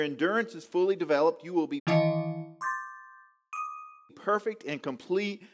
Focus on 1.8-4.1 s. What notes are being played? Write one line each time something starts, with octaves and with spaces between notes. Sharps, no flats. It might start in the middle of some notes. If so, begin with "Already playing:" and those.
D#3 E3 E4 D#5 F5 C#7
C6 D6 G6 A6
D6 D#6 D#7